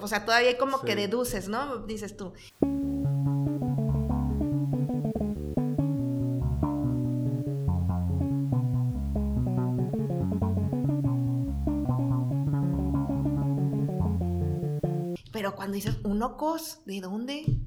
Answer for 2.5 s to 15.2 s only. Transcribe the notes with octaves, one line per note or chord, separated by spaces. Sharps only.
D2 C#4
D2
C#3
C#3
C#3 D4
B3
C#3
A3
C#2
A3
C#2 B3
C#3
D4
C#3
D3 B3
D3 B3
A3
D2 A3
G#3
D2
D3 B3
D3 C#4
B2
B2
C#2
C#2 D4
B2
B2
C#3
C#3
F2
F2
C#3
C#4
C#3
B2 B3
B2
C#2
C#2 G#3
B2
F#3
B2
C#3 F#3
A3
C#3
F3
F#2
G#3
F#2 A3
G#3
C#3
B3
C#3
D4
B2 C#4
B2
C#2
C#2 D4
B2 B3
C#4
B2
C#3 C#4
D3
C#3
F3
C#2
F#3
C#2 C#4
C#4
C#3
D4
C#3
C#4
D3 F#3
G#3
D3
F#3
F2
G#3
F2 F3
D3
D3
D3 F3